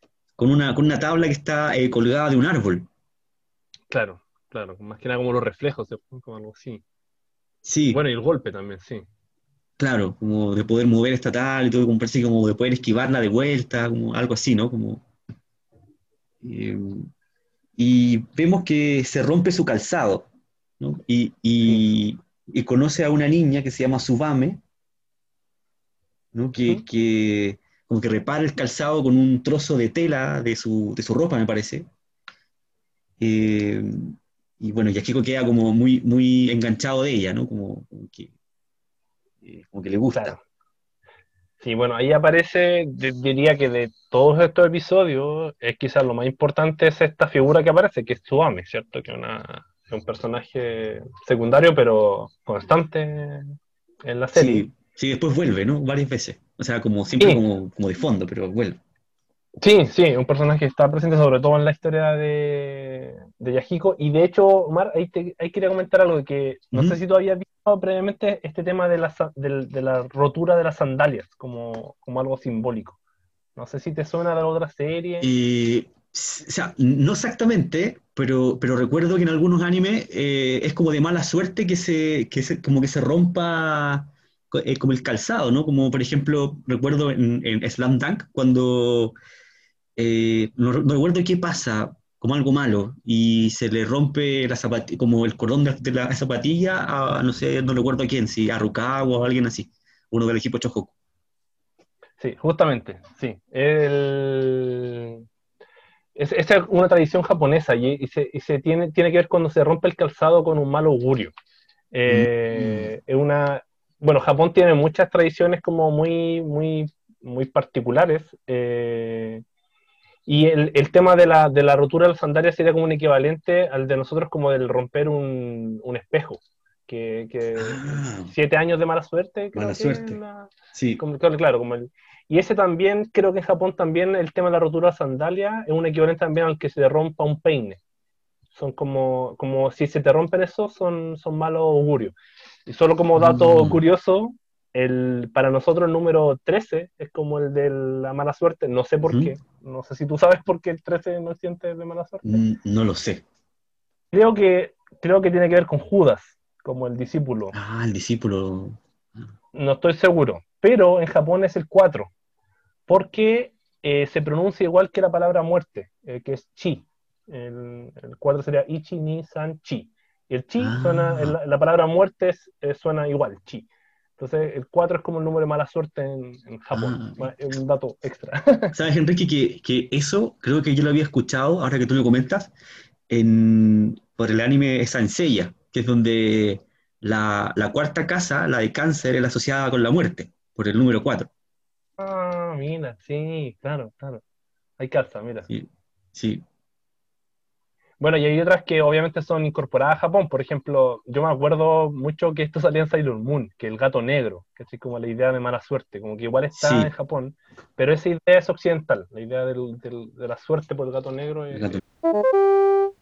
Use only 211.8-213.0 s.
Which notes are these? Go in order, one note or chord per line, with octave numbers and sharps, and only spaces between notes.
E4
G#3
C5
G4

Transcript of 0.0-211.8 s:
con, una, con una tabla que está colgada de un árbol. Claro, claro, más que nada como los reflejos, como algo así. Sí. Bueno, y el golpe también, sí. Claro, como de poder mover esta tal y todo, como parece como de poder esquivarla de vuelta, como algo así, ¿no? Como, eh, y vemos que se rompe su calzado, ¿no? Y, y, conoce a una niña que se llama Subame, ¿no? Que, que, como que repara el calzado con un trozo de tela de su, de su ropa, me parece. Eh, y bueno, Yashiko queda como muy, muy enganchado de ella, ¿no? Como, como que como que le gusta. Sí, bueno, ahí aparece, diría que de todos estos episodios, es quizás lo más importante es esta figura que aparece, que es Tsuame, ¿cierto? Que es un personaje secundario, pero constante en la serie. Sí, después vuelve, ¿no? Varias veces. O sea, como siempre como, como de fondo, pero vuelve. Sí, sí, un personaje que está presente sobre todo en la historia de, de Yahiko. Y de hecho, Omar, ahí, te, ahí quería comentar algo que no sé si tú habías visto previamente este tema de la, de, la rotura de las sandalias como, como, algo simbólico. No sé si te suena de otra serie. Y O sea, no exactamente, pero, pero recuerdo que en algunos animes eh, es como de mala suerte que se, que se como que se rompa eh, como el calzado, ¿no? Como por ejemplo, recuerdo en, Slam Dunk cuando eh, no, recuerdo qué pasa, como algo malo, y se le rompe la zapatilla, como el cordón de, la zapatilla a, no sé, no recuerdo a quién, si a Rukawa o alguien así, uno del equipo Chojoku. Sí, justamente, sí. Es, es una tradición japonesa y, se, tiene, tiene que ver cuando se rompe el calzado con un mal augurio. Eh. Es una, bueno, Japón tiene muchas tradiciones como muy, muy, muy particulares. Eh, y el, el, tema de la, de la rotura de las sandalias sería como un equivalente al de nosotros como del romper un, un espejo. Que, que ah. siete años de mala suerte. Mala suerte. sí. claro, como el, y ese también, creo que en Japón también el tema de la rotura de sandalia es un equivalente también al que se rompa un peine. Son como, como si se te rompen esos, son, son malos augurios. Y solo como dato mm. curioso, el, para nosotros el número 13 es como el de la mala suerte, no sé por qué. No sé si tú sabes por qué el 13 no siente de mala suerte. Mm, no lo sé. Creo que, creo que tiene que ver con Judas, como el discípulo. Ah, el discípulo. No estoy seguro, pero en Japón es el 4 porque eh, se pronuncia igual que la palabra muerte, eh, que es chi. El, cuadro sería ichi, ni, san, chi. Y el chi ah. suena, la, palabra muerte eh, suena igual, chi. Entonces, el 4 es como el número de mala suerte en, Japón. Ah. Es un dato extra. ¿Sabes, Enrique, que, que, eso creo que yo lo había escuchado, ahora que tú lo comentas, en, por el anime Sanseiya, que es donde la, la, cuarta casa, la de cáncer, es asociada con la muerte, por el número 4. Ah, mira, sí, claro, claro. Hay calza, mira. Sí, sí. Bueno, y hay otras que obviamente son incorporadas a Japón. Por ejemplo, yo me acuerdo mucho que esto salía en Sailor Moon, que el gato negro, que es como la idea de mala suerte, como que igual está en Japón, pero esa idea es occidental. La idea del, de la suerte por el gato negro es,